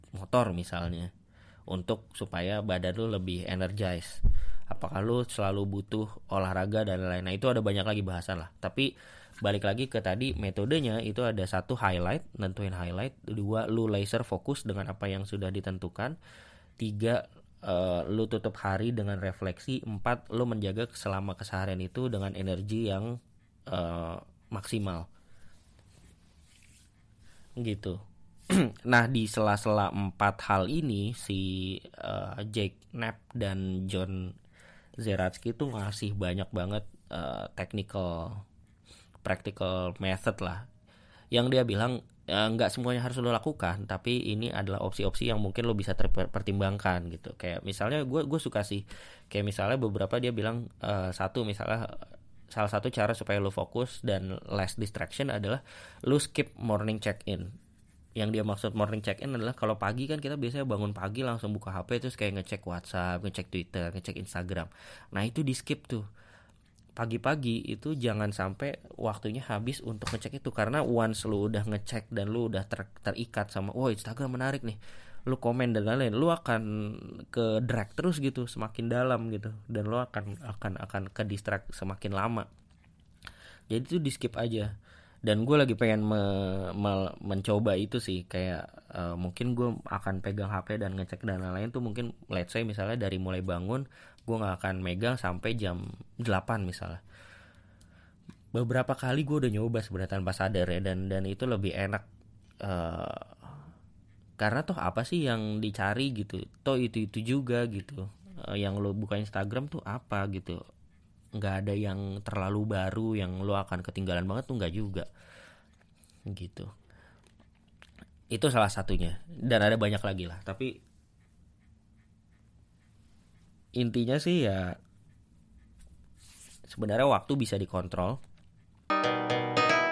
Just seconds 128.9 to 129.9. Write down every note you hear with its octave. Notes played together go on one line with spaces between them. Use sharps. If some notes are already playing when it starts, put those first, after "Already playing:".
Already playing: G3 D#4
B2
B2
B2 D#4
E4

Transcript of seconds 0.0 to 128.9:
motor misalnya untuk supaya badan lo lebih energize? Apakah lu selalu butuh olahraga dan lain-lain? Nah itu ada banyak lagi bahasan lah. Tapi balik lagi ke tadi metodenya itu ada satu highlight nentuin highlight. Dua lu laser fokus dengan apa yang sudah ditentukan. Tiga uh, lu tutup hari dengan refleksi empat lu menjaga selama keseharian itu dengan energi yang uh, maksimal. Gitu. Nah di sela-sela empat hal ini si uh, Jake Knapp dan John Zeratsky itu ngasih banyak banget uh, technical practical method lah. Yang dia bilang nggak semuanya harus lo lakukan tapi ini adalah opsi-opsi yang mungkin lo bisa terpertimbangkan gitu kayak misalnya gue gue suka sih kayak misalnya beberapa dia bilang uh, satu misalnya salah satu cara supaya lo fokus dan less distraction adalah lo skip morning check in yang dia maksud morning check in adalah kalau pagi kan kita biasanya bangun pagi langsung buka HP terus kayak ngecek WhatsApp, ngecek Twitter, ngecek Instagram. Nah, itu di skip tuh. Pagi-pagi itu jangan sampai waktunya habis untuk ngecek itu karena once lu udah ngecek dan lu udah ter terikat sama wah Instagram menarik nih. Lu komen dan lain-lain, lu akan ke drag terus gitu semakin dalam gitu dan lu akan akan akan ke distract semakin lama. Jadi itu di skip aja dan gue lagi pengen me, me, mencoba itu sih kayak uh, mungkin gue akan pegang HP dan ngecek dan lain-lain tuh mungkin let's say misalnya dari mulai bangun gue nggak akan megang sampai jam 8 misalnya. Beberapa kali gue udah nyoba sebenarnya tanpa sadar ya dan dan itu lebih enak uh, karena toh apa sih yang dicari gitu? Toh itu itu juga gitu. Uh, yang lo buka Instagram tuh apa gitu? Nggak ada yang terlalu baru yang lo akan ketinggalan banget tuh nggak juga. Gitu. Itu salah satunya. Dan ada banyak lagi lah. Tapi intinya sih ya sebenarnya waktu bisa dikontrol.